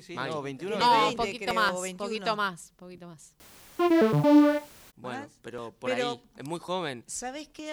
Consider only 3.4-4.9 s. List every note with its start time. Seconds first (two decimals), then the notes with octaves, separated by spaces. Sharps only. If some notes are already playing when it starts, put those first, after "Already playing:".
3.79 F4
3.90 E4
4.01 A3
4.12 D3
4.24 D4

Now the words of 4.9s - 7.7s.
Bueno, ¿Más? pero por Pero- ahí, es muy joven. ¿Sabes qué?